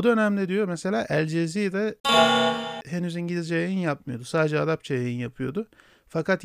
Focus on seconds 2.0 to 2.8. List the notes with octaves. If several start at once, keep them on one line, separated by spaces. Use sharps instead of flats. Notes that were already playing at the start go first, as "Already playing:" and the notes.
C3 E3 A#3 C#4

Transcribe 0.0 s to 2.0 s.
dönemde diyor mesela El Cezire